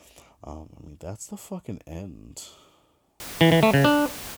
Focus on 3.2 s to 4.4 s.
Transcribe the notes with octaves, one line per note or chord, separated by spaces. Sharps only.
E3
E3
A3
C#3
D4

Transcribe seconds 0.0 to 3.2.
Um, I mean that's the fucking end